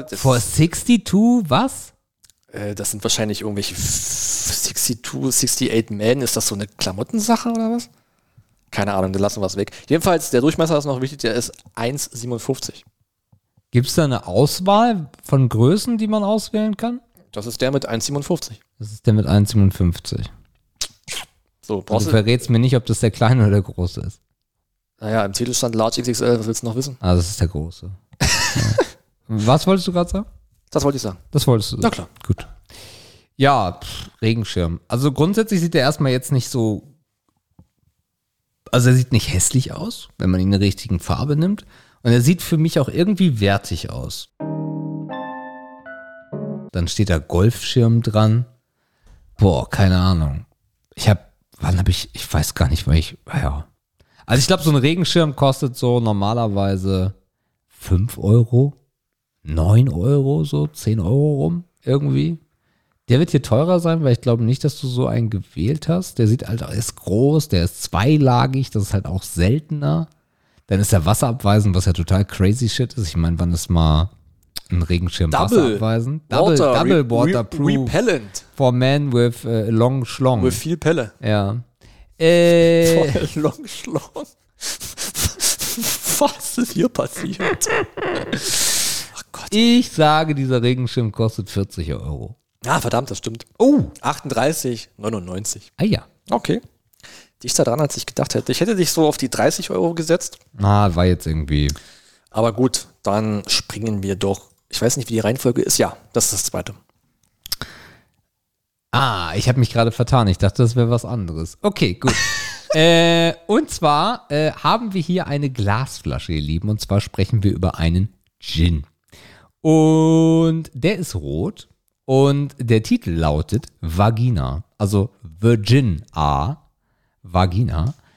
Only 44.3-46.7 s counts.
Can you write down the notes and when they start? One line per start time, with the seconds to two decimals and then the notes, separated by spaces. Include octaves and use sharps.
44.40 D#3 G3 C#4 D#4
45.09 C4 D#5 A5 C6 A6
45.86 E5 F#6
46.32 D3 F#3 G#3 A3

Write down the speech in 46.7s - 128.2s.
Dann steht da Golfschirm dran. Boah, keine Ahnung. Ich habe, wann habe ich, ich weiß gar nicht, weil ich, ja. Also ich glaube, so ein Regenschirm kostet so normalerweise 5 Euro, 9 Euro, so 10 Euro rum, irgendwie. Der wird hier teurer sein, weil ich glaube nicht, dass du so einen gewählt hast. Der sieht halt, er ist groß, der ist zweilagig, das ist halt auch seltener. Dann ist er wasserabweisend, was ja total crazy shit ist. Ich meine, wann ist mal ein Regenschirm Double. wasserabweisend? Double, Water, double waterproof re- Repellent. for men with uh, long schlong. Mit viel Pelle. ja. Äh, Voll long schlong. Was ist hier passiert? Ach Gott. ich sage, dieser Regenschirm kostet 40 Euro. Ah, verdammt, das stimmt. Oh, 38, 99. ah ja. Okay. Dichter dran, als ich gedacht hätte. Ich hätte dich so auf die 30 Euro gesetzt. Ah, war jetzt irgendwie. Aber gut, dann springen wir doch. Ich weiß nicht, wie die Reihenfolge ist. Ja, das ist das zweite. Ah, ich habe mich gerade vertan. Ich dachte, das wäre was anderes. Okay, gut. äh, und zwar äh, haben wir hier eine Glasflasche, ihr Lieben. Und zwar sprechen wir über einen Gin. Und der ist rot. Und der Titel lautet Vagina. Also Virgin A. Vagina.